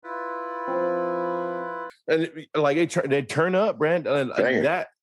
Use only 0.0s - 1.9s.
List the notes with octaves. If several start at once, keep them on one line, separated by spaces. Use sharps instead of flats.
E4 F4 B4
F3 C4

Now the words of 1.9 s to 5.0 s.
and like they turn, they turn up, Brand, and that.